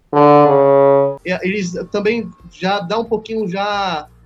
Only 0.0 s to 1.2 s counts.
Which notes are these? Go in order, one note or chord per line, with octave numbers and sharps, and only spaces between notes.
D3
C#3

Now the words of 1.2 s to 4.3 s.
Eles também já dá um pouquinho já.